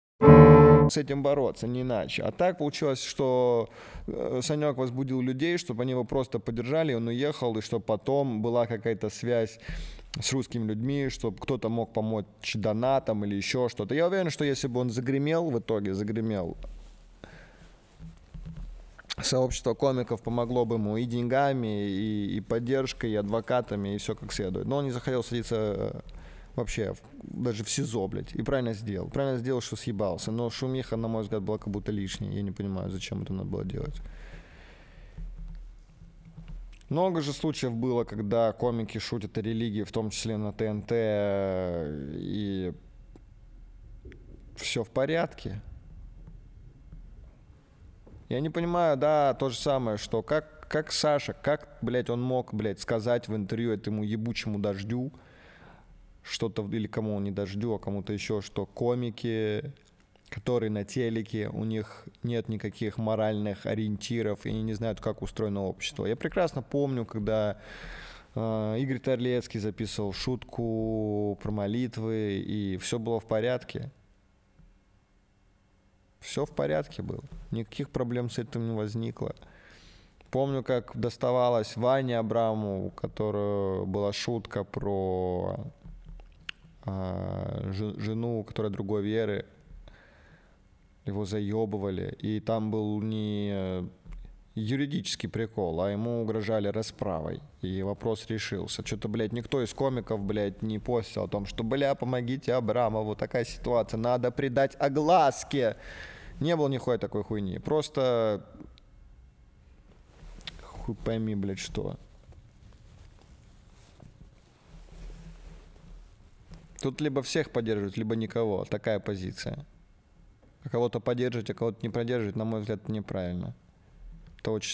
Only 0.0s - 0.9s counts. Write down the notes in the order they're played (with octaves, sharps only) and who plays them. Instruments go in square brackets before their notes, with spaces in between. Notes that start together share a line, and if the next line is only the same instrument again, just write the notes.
[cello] D#2 D3 [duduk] A4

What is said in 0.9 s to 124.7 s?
с этим бороться, не иначе. А так получилось, что э, Санек возбудил людей, чтобы они его просто поддержали, он уехал, и чтобы потом была какая-то связь с русскими людьми, чтобы кто-то мог помочь донатом или еще что-то. Я уверен, что если бы он загремел в итоге, загремел, сообщество комиков помогло бы ему и деньгами, и, и поддержкой, и адвокатами, и все как следует. Но он не захотел садиться э, вообще даже в СИЗО, блядь. И правильно сделал. Правильно сделал, что съебался. Но шумиха, на мой взгляд, была как будто лишней. Я не понимаю, зачем это надо было делать. Много же случаев было, когда комики шутят о религии, в том числе на ТНТ, и все в порядке. Я не понимаю, да, то же самое, что как, как Саша, как, блядь, он мог, блядь, сказать в интервью этому ебучему дождю, что-то, или кому он не дождю, а кому-то еще, что комики, которые на телеке, у них нет никаких моральных ориентиров, и они не знают, как устроено общество. Я прекрасно помню, когда э, Игорь Торлецкий записывал шутку про молитвы, и все было в порядке. Все в порядке было. Никаких проблем с этим не возникло. Помню, как доставалось Ване Абраму, у которого была шутка про а, жену, которая другой веры, его заебывали, и там был не юридический прикол, а ему угрожали расправой. И вопрос решился. Что-то, блядь, никто из комиков, блядь, не постил о том, что, бля, помогите Абрамову, такая ситуация, надо придать огласке. Не было нихуя такой хуйни. Просто хуй пойми, блядь, что. Тут либо всех поддерживать, либо никого. Такая позиция. А кого-то поддерживать, а кого-то не поддерживать, на мой взгляд, неправильно. Это очень